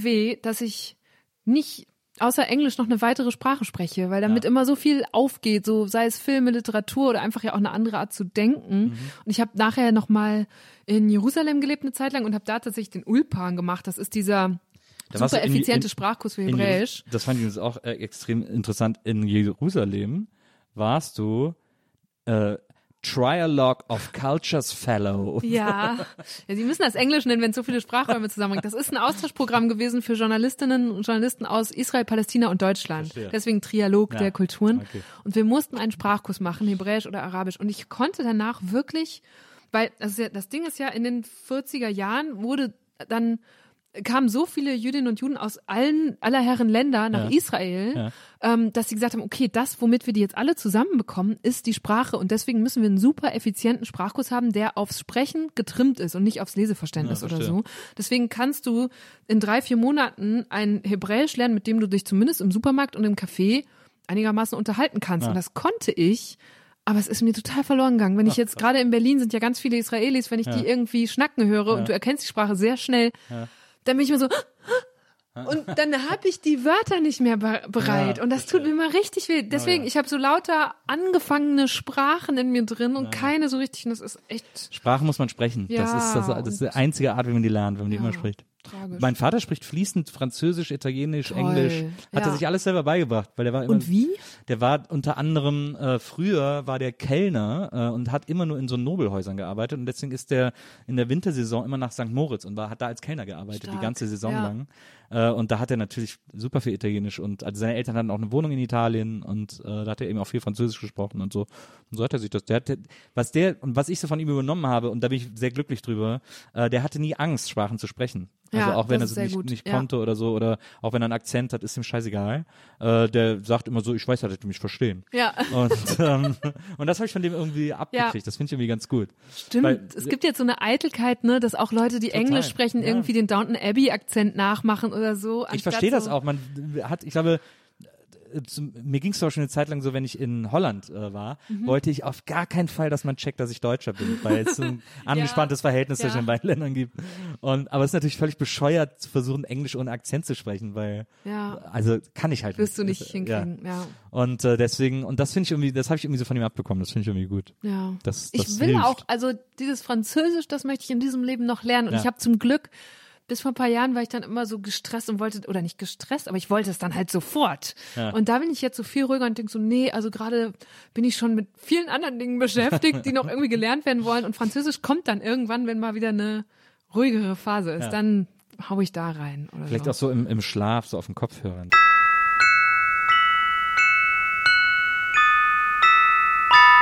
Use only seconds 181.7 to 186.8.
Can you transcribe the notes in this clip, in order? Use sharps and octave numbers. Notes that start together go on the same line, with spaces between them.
E6 G#6 B6 E7
F#6 C#7 E7
E6 B6 F#7
F#6 C#7 E7
F#6 C#7 F#7
D#6 A6 D#7
E6 B6 E7
B5 D#6 A6 C#7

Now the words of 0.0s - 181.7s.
weh, dass ich nicht außer Englisch noch eine weitere Sprache spreche, weil damit immer so viel aufgeht, so sei es Filme, Literatur oder einfach ja auch eine andere Art zu denken. Mhm. Und ich habe nachher noch mal in Jerusalem gelebt eine Zeit lang und habe da tatsächlich den Ulpan gemacht. Das ist dieser Da super du in- effiziente in- Sprachkurs für In Hebräisch. Das fand ich übrigens auch äh, extrem interessant. In Jerusalem warst du äh, Trialogue of Cultures Fellow. Ja. ja, Sie müssen das Englisch nennen, wenn es so viele Sprachräume zusammenbringt. Das ist ein Austauschprogramm gewesen für Journalistinnen und Journalisten aus Israel, Palästina und Deutschland. Verstehe. Deswegen Trialog Ja, der Kulturen. okay. Und wir mussten einen Sprachkurs machen, Hebräisch oder Arabisch. Und ich konnte danach wirklich, weil also das Ding ist ja, in den 40er Jahren wurde dann kamen so viele Jüdinnen und Juden aus allen aller Herren Länder nach Ja. Israel, Ja. ähm, dass sie gesagt haben, okay, das, womit wir die jetzt alle zusammenbekommen, ist die Sprache und deswegen müssen wir einen super effizienten Sprachkurs haben, der aufs Sprechen getrimmt ist und nicht aufs Leseverständnis Ja, oder so. Deswegen kannst du in drei, vier Monaten ein Hebräisch lernen, mit dem du dich zumindest im Supermarkt und im Café einigermaßen unterhalten kannst. Ja. Und das konnte ich. Aber es ist mir total verloren gegangen. Wenn ich jetzt gerade in Berlin sind ja ganz viele Israelis, wenn ich die irgendwie schnacken höre und du erkennst die Sprache sehr schnell, dann bin ich mir so, und dann habe ich die Wörter nicht mehr be bereit. Ja, und das tut mir immer richtig weh. Deswegen, ja. ich habe so lauter angefangene Sprachen in mir drin und keine so richtig. Und das ist echt Sprache muss man sprechen. das Ja, ist das, das ist die einzige Art, wie man die lernt, wenn man die immer spricht. Tragisch. Mein Vater spricht fließend Französisch, Italienisch, Toll. Englisch. Hat Ja. er sich alles selber beigebracht, weil der war immer. Und wie? Der war unter anderem äh, früher war der Kellner äh, und hat immer nur in so Nobelhäusern gearbeitet und deswegen ist der in der Wintersaison immer nach St. Moritz und war hat da als Kellner gearbeitet Stark. die ganze Saison Ja. lang. Äh, und da hat er natürlich super viel Italienisch und also seine Eltern hatten auch eine Wohnung in Italien und äh, da hat er eben auch viel Französisch gesprochen und so. Und so hat er sich das. Der hat, was der und was ich so von ihm übernommen habe und da bin ich sehr glücklich drüber. Äh, der hatte nie Angst, Sprachen zu sprechen. Also Ja, auch wenn er das es nicht, nicht Ja. konnte oder so oder auch wenn er einen Akzent hat, ist ihm scheißegal. Äh, der sagt immer so, ich weiß ja, dass die mich verstehen. Ja. Und, ähm, und das habe ich von dem irgendwie abgekriegt. Das finde ich irgendwie ganz gut. Stimmt. Weil- es gibt jetzt so eine Eitelkeit, ne, dass auch Leute, die Total. Englisch sprechen, Ja. irgendwie den Downton Abbey Akzent nachmachen oder so. Ich verstehe das so, auch. Man hat, ich glaube, zum, mir ging es auch schon eine Zeit lang so, wenn ich in Holland äh, war, Mhm. wollte ich auf gar keinen Fall, dass man checkt, dass ich Deutscher bin, weil es so ein angespanntes Verhältnis Ja. zwischen den beiden Ländern gibt. Und aber es ist natürlich völlig bescheuert zu versuchen, Englisch ohne Akzent zu sprechen, weil Ja. also kann ich halt Wirst du nicht Das, hinkriegen, ja. Und äh, deswegen und das finde ich irgendwie, das habe ich irgendwie so von ihm abbekommen. Das finde ich irgendwie gut. Ja. Das, das ich will hilft. auch, also dieses Französisch, das möchte ich in diesem Leben noch lernen. Und Ja. ich habe zum Glück, bis vor ein paar Jahren war ich dann immer so gestresst und wollte, oder nicht gestresst, aber ich wollte es dann halt sofort. Ja. Und da bin ich jetzt so viel ruhiger und denke so, nee, also gerade bin ich schon mit vielen anderen Dingen beschäftigt, die noch irgendwie gelernt werden wollen. Und Französisch kommt dann irgendwann, wenn mal wieder eine ruhigere Phase ist. Ja. Dann hau ich da rein. Oder Vielleicht so. auch so im, im Schlaf, so auf den Kopfhörern.